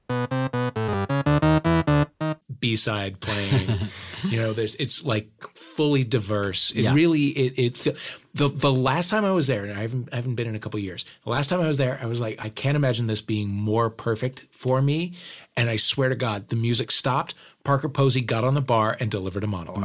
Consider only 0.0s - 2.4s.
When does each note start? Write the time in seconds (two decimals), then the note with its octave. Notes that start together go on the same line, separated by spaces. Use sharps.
0.09 B2
0.31 C3
0.53 B2
0.76 A2
0.88 G#2
0.93 G2
1.09 C#3
1.26 D2 D3
1.42 D#2 D#3
1.65 E2 E3
1.87 D2 D3
2.21 D#3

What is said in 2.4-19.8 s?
B side playing. you know, there's it's like fully diverse. It Yeah. really it it the the last time I was there, and I haven't I haven't been in a couple years. The last time I was there, I was like, I can't imagine this being more perfect for me. And I swear to God, the music stopped. Parker Posey got on the bar and delivered a monologue.